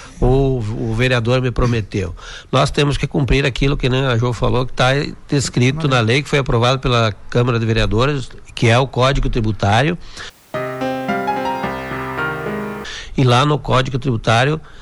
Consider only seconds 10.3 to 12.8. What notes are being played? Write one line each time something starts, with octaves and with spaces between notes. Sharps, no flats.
C3 D#5
C4
G3 F5
G#5
C4
A#5
C2
C3
D#3 F6
G#3